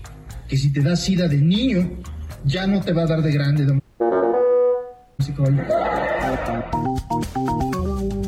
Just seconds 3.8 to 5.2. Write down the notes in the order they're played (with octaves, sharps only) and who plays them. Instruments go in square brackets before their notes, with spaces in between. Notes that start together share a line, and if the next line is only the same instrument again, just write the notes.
[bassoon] A#2
F#2
A#2
B3